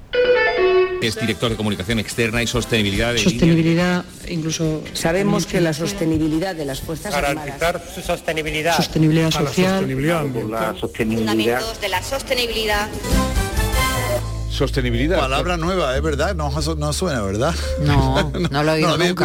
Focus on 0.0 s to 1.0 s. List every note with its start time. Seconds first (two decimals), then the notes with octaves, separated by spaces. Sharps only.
0.14 B4
0.25 B4
0.36 A4
0.47 F5
0.58 F#4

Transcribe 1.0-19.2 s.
que es director de comunicación externa y sostenibilidad de Sostenibilidad, incluso Sabemos que la sostenibilidad de las Fuerzas Armadas, Garantizar su sostenibilidad. sostenibilidad A la social. sostenibilidad ambiental. fundamentos de la sostenibilidad. Sostenibilidad. Palabra nueva, es verdad, no, no suena, ¿verdad? No, no lo he oído no había nunca.